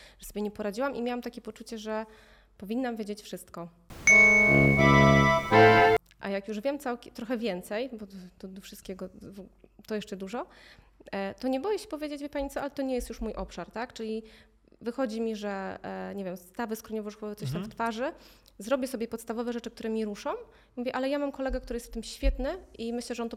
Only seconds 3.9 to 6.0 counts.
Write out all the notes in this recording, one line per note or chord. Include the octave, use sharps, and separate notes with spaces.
G#3 A3 C#7
C#2
C#2 E5 B5 D6
A2 A4 C5 F5 G5 B5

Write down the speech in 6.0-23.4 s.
A jak już wiem całkiem, trochę więcej, bo to, do wszystkiego to jeszcze dużo, e, to nie boję się powiedzieć, wie Pani co, ale to nie jest już mój obszar, tak? Czyli wychodzi mi, że, e, nie wiem, stawy skroniowo-żuchłowe, coś tam Mhm. w twarzy, zrobię sobie podstawowe rzeczy, które mi ruszą, mówię, ale ja mam kolegę, który jest w tym świetny i myślę, że on to